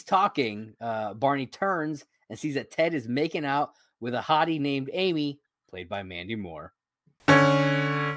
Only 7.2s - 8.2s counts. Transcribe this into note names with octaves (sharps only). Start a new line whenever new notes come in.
D3 C#4 C#5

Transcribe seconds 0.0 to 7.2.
talking, uh, Barney turns and sees that Ted is making out with a hottie named Amy, played by Mandy Moore.